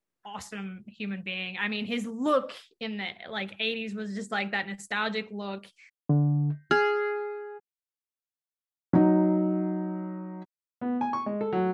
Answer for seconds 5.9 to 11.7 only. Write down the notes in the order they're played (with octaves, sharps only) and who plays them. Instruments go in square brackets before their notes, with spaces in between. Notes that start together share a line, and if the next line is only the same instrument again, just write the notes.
[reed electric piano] D3
[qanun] G#4 [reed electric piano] F6
[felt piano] F#3 D#4
[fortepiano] B3
G#5
C#6
G#3
A4
F#3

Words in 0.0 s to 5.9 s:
awesome human being. I mean, his look in the like 80s was just like that nostalgic look